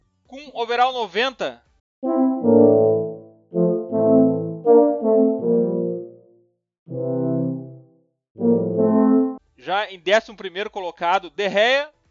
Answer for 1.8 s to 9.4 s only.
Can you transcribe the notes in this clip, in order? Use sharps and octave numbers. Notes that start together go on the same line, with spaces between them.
C4 E4
A2 E3 A#3 D4
F3 A3
A2 E3 A3 C4
A#3 D4
A3 C4
A#2 F3 G3 A#3
C3 E3
A2 F3 G3 A#3
A3 C4